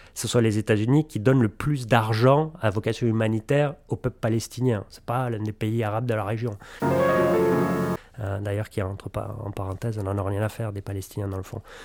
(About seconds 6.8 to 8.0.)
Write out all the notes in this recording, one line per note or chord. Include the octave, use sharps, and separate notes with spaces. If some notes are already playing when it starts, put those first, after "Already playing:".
F#2 C#3 F3 A#4
C5
C#5
D#5
F#2 C#3 F3
A4
F#2 C#3 F3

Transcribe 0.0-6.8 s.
ce sont les États-Unis qui donnent le plus d'argent à vocation humanitaire au peuple palestinien. Ce n'est pas l'un des pays arabes de la région.